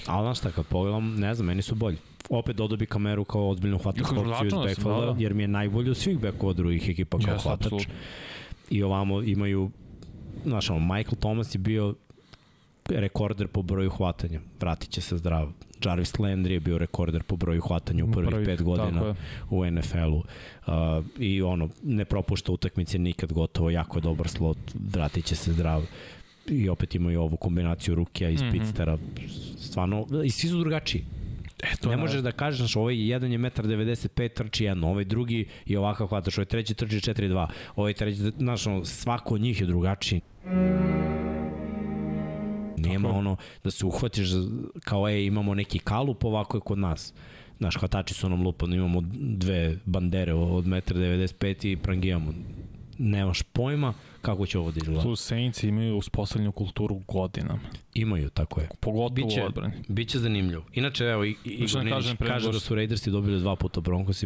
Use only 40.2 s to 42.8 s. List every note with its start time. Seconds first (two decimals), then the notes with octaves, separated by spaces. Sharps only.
40.44 D#2 D#3 F#3
41.53 D#2 D#3 G#3
42.07 G#3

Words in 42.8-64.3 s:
nema Tako. ono da se uhvatiš kao, ej, imamo neki kalup, ovako je kod nas. Naš hvatači su nam lupani, imamo dve bandere od 1,95 i prangijamo nemaš pojma kako će ovo da izgleda. Plus Saints imaju uspostavljenu kulturu godinama. Imaju, tako je. Pogotovo biće, u odbrani. Biće zanimljivo. Inače, evo, i, i Igor kažem, kaže da su Raidersi dobili dva puta Broncosi.